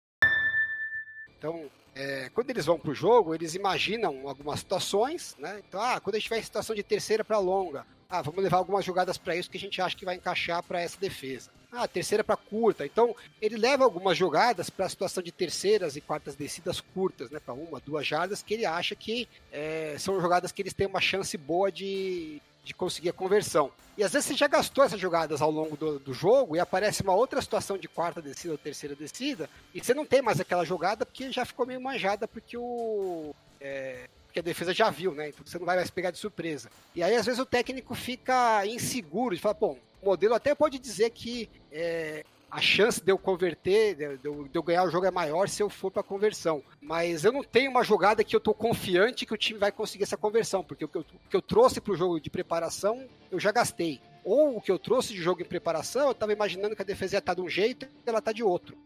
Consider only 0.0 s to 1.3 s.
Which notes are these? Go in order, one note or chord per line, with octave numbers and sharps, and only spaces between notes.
A6